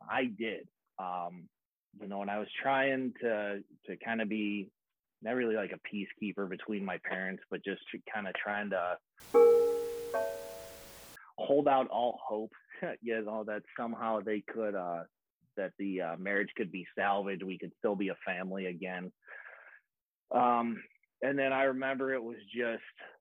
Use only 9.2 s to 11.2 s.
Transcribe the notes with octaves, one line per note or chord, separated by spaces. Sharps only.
D4 G#4 A#4 G#5 E6
C#5 E5 A5